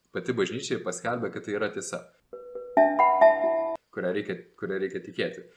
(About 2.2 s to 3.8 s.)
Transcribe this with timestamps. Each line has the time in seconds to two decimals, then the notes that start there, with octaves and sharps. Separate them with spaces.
2.33 B4
2.55 B4
2.77 D4 E5 A5
2.99 B4 F#5 B5
3.21 E4 E5 A5
3.44 E4